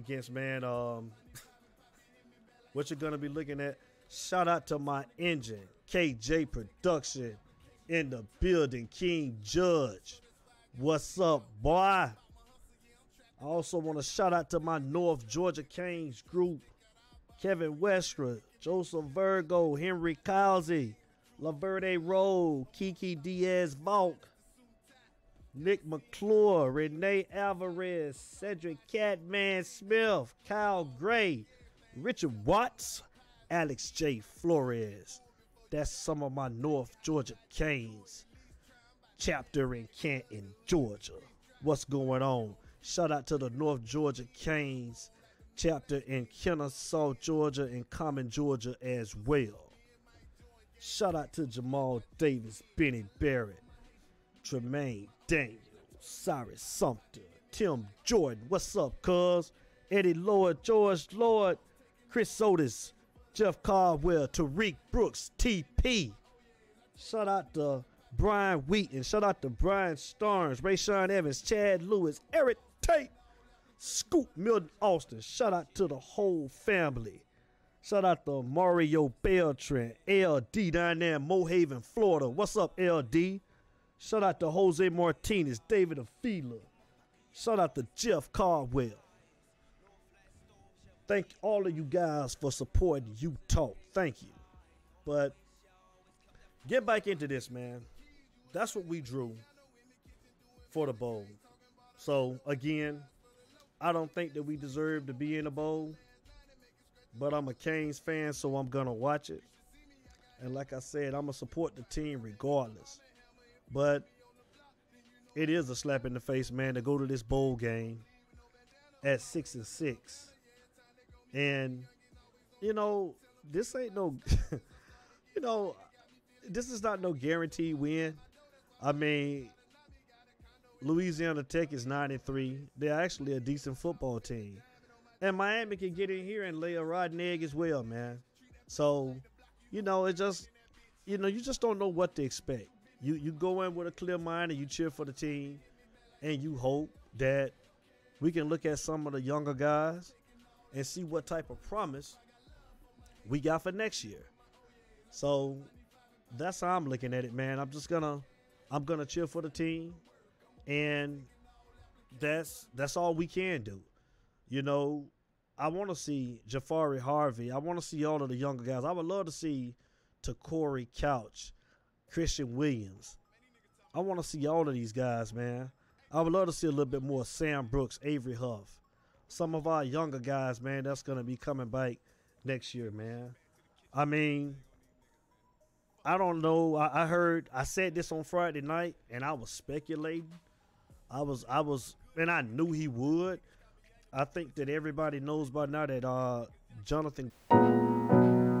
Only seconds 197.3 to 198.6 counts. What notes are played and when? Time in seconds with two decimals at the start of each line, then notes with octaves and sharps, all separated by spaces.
197.51 A#2 G#3 B3 A#5
198.09 B2 F#3 B3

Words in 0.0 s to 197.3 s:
against, man. Um, what you're gonna be looking at. Shout out to my engine, KJ Production, in the building. King Judge, what's up, boy? I also want to shout out to my North Georgia Canes group, Kevin Westra, Joseph Virgo, Henry Cowsey, Laverde Rowe, Kiki Diaz Valk, Nick McClure, Renee Alvarez, Cedric Catman Smith, Kyle Gray, Richard Watts, Alex J. Flores. That's some of my North Georgia Canes. Chapter in Canton, Georgia. What's going on? Shout out to the North Georgia Canes chapter in Kennesaw, Georgia, and Cumming, Georgia as well. Shout out to Jamal Davis, Benny Barrett, Tremaine Daniel, Cyrus Sumter, Tim Jordan. What's up, cuz? Eddie Lord, George Lord, Chris Otis, Jeff Caldwell, Tariq Brooks, TP. Shout out to Brian Wheaton. Shout out to Brian Starnes, Ray Sean Evans, Chad Lewis, Eric Tate, Scoop Milton Austin. Shout out to the whole family. Shout out to Mario Beltran, LD down there in Moore Haven, Florida. What's up, LD? Shout out to Jose Martinez, David Afila. Shout out to Jeff Caldwell. Thank all of you guys for supporting You Talk. Thank you. But get back into this, man. That's what we drew for the bowl. So again, I don't think that we deserve to be in the bowl, but I'm a Canes fan, so I'm gonna watch it. And like I said, I'm gonna support the team regardless. But it is a slap in the face, man, to go to this bowl game at six and six. And you know, this ain't no you know, this is not no guaranteed win. I mean, Louisiana Tech is nine and three. They're actually a decent football team. And Miami can get in here and lay a rotten egg as well, man. So, you know, it just you know, you just don't know what to expect. You you go in with a clear mind and you cheer for the team and you hope that we can look at some of the younger guys and see what type of promise we got for next year. So that's how I'm looking at it, man. I'm just gonna I'm gonna cheer for the team, and that's that's all we can do. You know, I want to see Jahfari Harvey. I want to see all of the younger guys. I would love to see Te'Cory Couch, Christian Williams. I want to see all of these guys, man. I would love to see a little bit more Sam Brooks, Avery Huff, some of our younger guys, man. That's gonna be coming back next year, man. I mean, I don't know. I, I, heard I said this on Friday night, and I was speculating. I was I was, and I knew he would. I think that everybody knows by now that uh, Jonathan